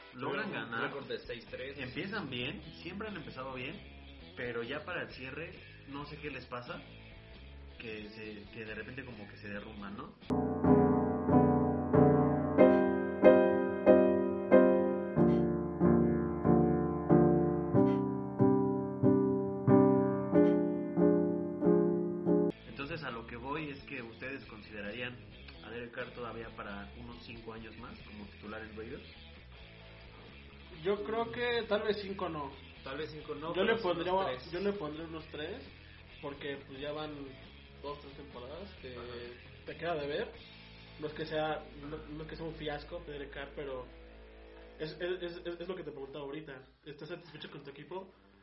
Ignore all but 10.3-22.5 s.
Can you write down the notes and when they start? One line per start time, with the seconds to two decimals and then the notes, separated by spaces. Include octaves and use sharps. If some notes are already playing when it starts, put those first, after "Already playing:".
Already playing: F2 D3 G#3 B3
10.64 F2 D3 G#3 B3
11.28 F2 D3 G#3 B3
11.93 F2 D3 G#3 B3
12.58 G3 C4 F4 C5 D#5
13.22 G3 C4 F4 C5 D#5
13.86 G3 C4 F4 C5 D#5
14.51 G3 C4 F4 C5 D#5
15.16 D#2 D3 F3
15.81 D#2 D3 F3
16.45 D#2 D3 F3
17.09 D#2 D3 F3
17.74 C3 G3 D4
18.39 C3 G3 D4
19.03 C3 G3 D4
19.67 C3 G3 D4
20.32 F3 G#3 D4
20.97 F3 G#3 D4
21.61 F3 G#3 D4
22.26 F3 G#3 D4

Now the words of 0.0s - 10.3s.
logran ganar, récord de 6-3. empiezan bien, siempre han empezado bien, pero ya para el cierre no sé qué les pasa, que, se, que de repente como que se derrumban, ¿no?